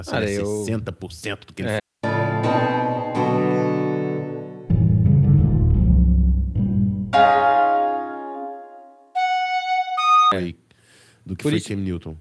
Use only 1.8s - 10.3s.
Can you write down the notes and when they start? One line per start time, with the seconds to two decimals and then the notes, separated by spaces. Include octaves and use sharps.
2.03 A2 C#3 F3 D5
2.43 B2 C4 D#4 G#4 A5
3.15 B2 D3 F#3 F#4
4.69 F#2 A2 E3 G3
5.05 G2 C#3 G3
5.23 B1 G2 D3 D#3
5.37 E1 D#2 A#2 G#3
5.74 C2 G2 F3 F#3
6.55 G2 A#2 G3
7.13 C#4 D#4 F4 G#4
9.15 F#5
9.97 D#6